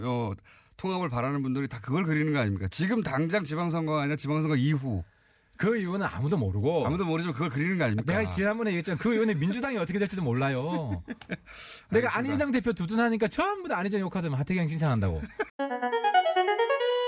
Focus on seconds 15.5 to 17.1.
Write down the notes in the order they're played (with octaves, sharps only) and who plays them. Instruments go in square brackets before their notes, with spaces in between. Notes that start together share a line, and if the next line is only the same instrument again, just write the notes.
[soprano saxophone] C#4
B3
B3
A#4
G#5
F#5
E5
F#4
G#4
A#4
C#5
B4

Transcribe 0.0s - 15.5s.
어, 통합을 바라는 분들이 다 그걸 그리는 거 아닙니까? 지금 당장 지방선거가 아니라 지방선거 이후 그 이유는 아무도 모르고 아무도 모르지만 그걸 그리는 거 아닙니까? 내가 지난번에 얘기했잖아. 그 이유는 민주당이 어떻게 될지도 몰라요. 내가. 안희정 대표 두둔하니까 전부 다 안희정 욕하더만 하태경 칭찬한다고.